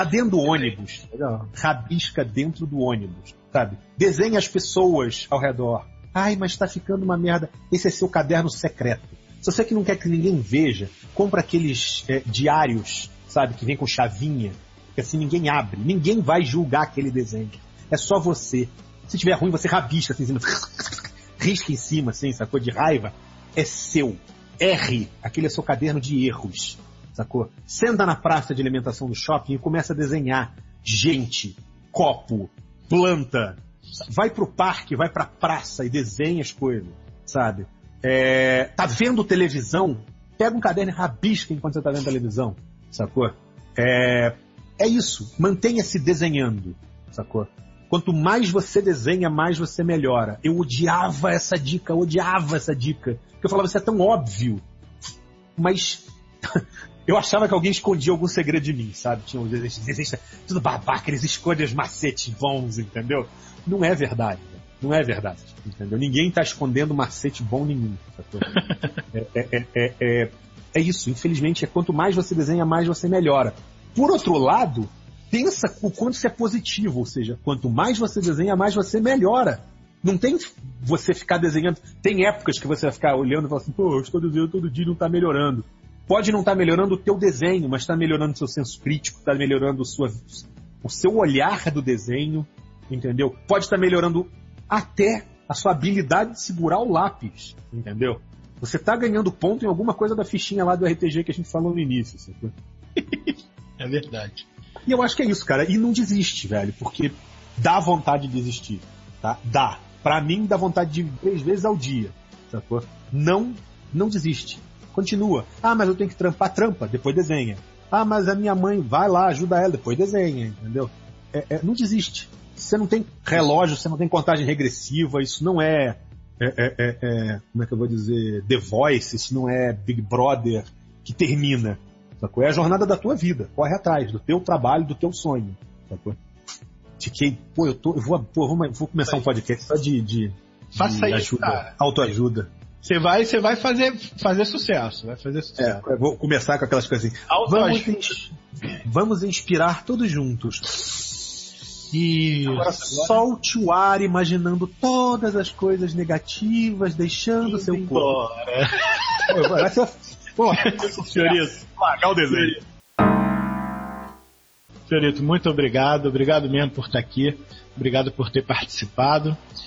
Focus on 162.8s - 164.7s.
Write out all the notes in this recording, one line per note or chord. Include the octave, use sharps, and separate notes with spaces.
C2 C3 A3 D#4 D#6